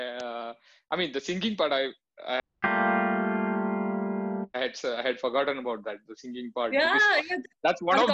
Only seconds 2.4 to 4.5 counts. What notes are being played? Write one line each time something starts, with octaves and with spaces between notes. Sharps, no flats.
G3 A3 A#3 F4 G4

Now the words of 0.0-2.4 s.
uh, I mean the singing part I I